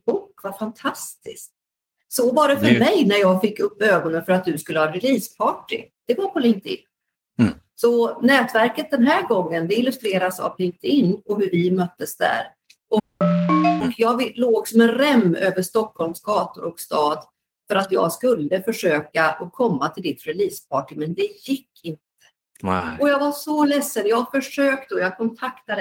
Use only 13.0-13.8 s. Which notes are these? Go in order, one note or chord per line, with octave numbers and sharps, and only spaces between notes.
F3
D#4
F5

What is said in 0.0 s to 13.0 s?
bok. Vad fantastiskt! Så var det för Det- mig när jag fick upp ögonen för att du skulle ha releaseparty. Det var på LinkedIn. Mm. Så nätverket den här gången det illustreras av LinkedIn och hur vi möttes där. Och